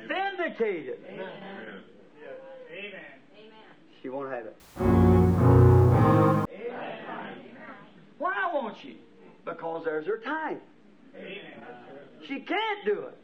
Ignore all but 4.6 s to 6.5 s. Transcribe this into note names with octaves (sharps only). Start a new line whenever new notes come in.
A#1 F#2 F#3
B1 F#2 B2
A2 D#3 G#3 C4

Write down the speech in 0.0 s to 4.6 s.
Vindicated, Amen. Amen. she won't have it.